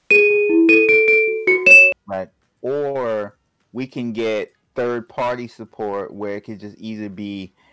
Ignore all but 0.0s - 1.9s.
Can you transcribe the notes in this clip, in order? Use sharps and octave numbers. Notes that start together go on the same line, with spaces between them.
G#4 D#7
G#4
E4
A4 D#7
A4 D7
A4 D7
F#4
F#4 C#7
C#5 E7